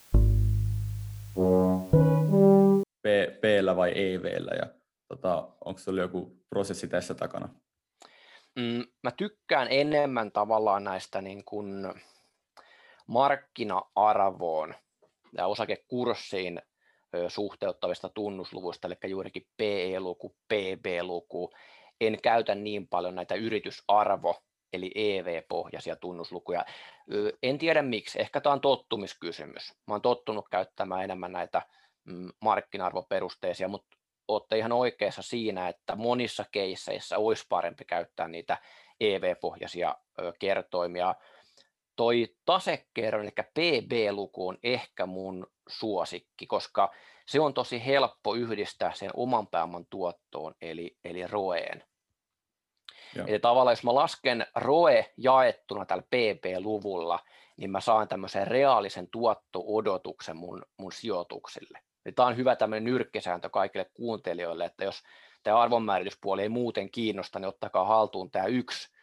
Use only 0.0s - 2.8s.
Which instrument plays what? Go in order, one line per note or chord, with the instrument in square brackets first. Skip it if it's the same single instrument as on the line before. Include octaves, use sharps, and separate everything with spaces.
[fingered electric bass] G#1
[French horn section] F#2
[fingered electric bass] D#3 [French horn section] C#4 B4
[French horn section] G3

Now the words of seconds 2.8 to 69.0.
P, p vai EV-llä ja tota, onko sinulla joku prosessi tässä takana? Mm, mä tykkään enemmän tavallaan näistä niin kuin markkina-arvoon ja osakekurssiin suhteuttavista tunnusluvuista, eli juurikin PE-luku, PB-luku, en käytä niin paljon näitä yritysarvo, eli EV-pohjaisia tunnuslukuja. En tiedä miksi, ehkä tämä on tottumiskysymys. Mä oon tottunut käyttämään enemmän näitä mm, markkina-arvoperusteisia, mutta olette ihan oikeassa siinä, että monissa keisseissä olisi parempi käyttää niitä EV-pohjaisia kertoimia. Toi tasekerron, eli PB-luku on ehkä mun suosikki, koska se on tosi helppo yhdistää sen oman pääoman tuottoon, eli, eli ROEen. Joo. Eli tavallaan jos mä lasken ROE jaettuna tällä PP-luvulla, niin mä saan tämmöisen reaalisen tuotto-odotuksen mun, mun sijoituksille. Eli tämä on hyvä tämmöinen nyrkkisääntö kaikille kuuntelijoille, että jos tämä arvonmäärityspuoli ei muuten kiinnosta, niin ottakaa haltuun tämä yksi